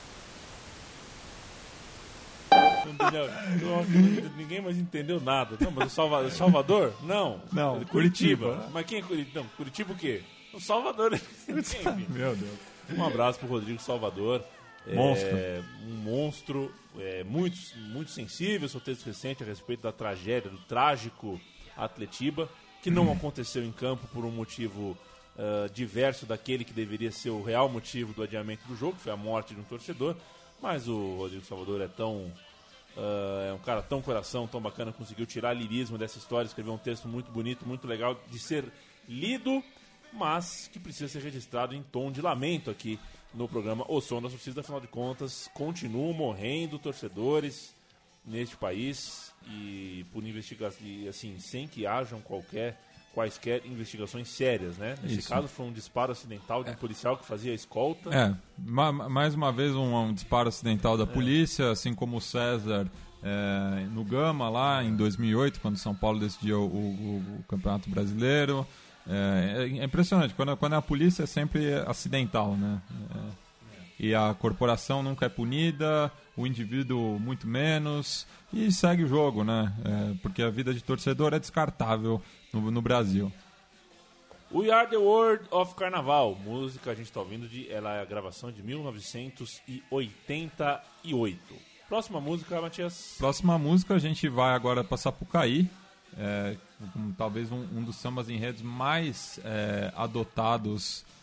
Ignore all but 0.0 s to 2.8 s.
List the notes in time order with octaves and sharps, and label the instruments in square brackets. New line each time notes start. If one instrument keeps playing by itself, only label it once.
[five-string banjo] G5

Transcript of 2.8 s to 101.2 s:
Não, Ninguém mais entendeu nada. Não, mas o Salva- Salvador? Não. Não, É Curitiba. Mas quem é Curitiba? Não, Curitiba o quê? O Salvador. Meu Deus. Um abraço pro Rodrigo Salvador. Monstro. É, um monstro, é, muito, muito sensível, seu texto recente a respeito da tragédia, do trágico Atletiba, que não aconteceu em campo por um motivo ah, diverso daquele que deveria ser o real motivo do adiamento do jogo, que foi a morte de um torcedor. Mas o Rodrigo Salvador é tão. ah, é um cara tão coração, tão bacana, conseguiu tirar lirismo dessa história, escreveu um texto muito bonito, muito legal de ser lido mas que precisa ser registrado em tom de lamento aqui no programa O Som da Torcida. Afinal de contas, continuam morrendo torcedores neste país e por investigação, assim, sem que hajam qualquer quaisquer investigações sérias, né? Nesse Isso. caso foi um disparo acidental de um policial que fazia escolta. É, ma- mais uma vez um, um disparo acidental da polícia, assim como o César é, no Gama lá em 2008, quando São Paulo decidiu o, o- o Campeonato Brasileiro. É, é impressionante, quando, quando é a polícia é sempre acidental, né? É, e a corporação nunca é punida, o indivíduo muito menos, e segue o jogo, né? É, porque a vida de torcedor é descartável no, no Brasil. We Are the World of Carnaval, música a gente está ouvindo de, ela é a gravação de 1988. Próxima música, Matias. Próxima música a gente vai agora para Sapucaí, é, com talvez um, um dos sambas enredos mais é, adotados